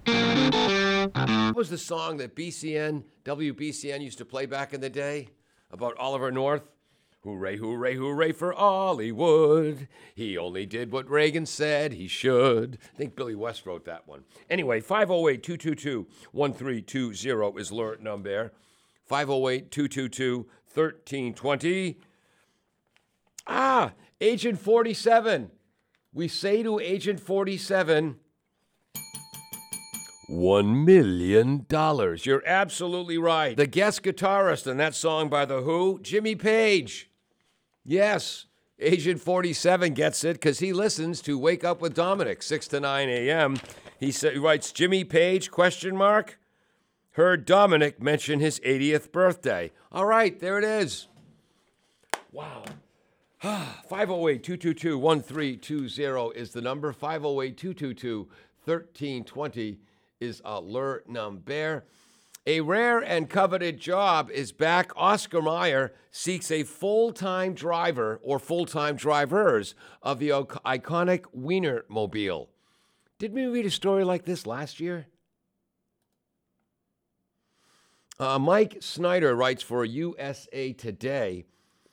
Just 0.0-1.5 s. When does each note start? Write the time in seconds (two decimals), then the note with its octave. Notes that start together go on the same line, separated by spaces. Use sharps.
0.08 B1 A#3
0.35 D3 C4
0.53 B3 A4
0.67 G3
1.16 C2
1.28 A2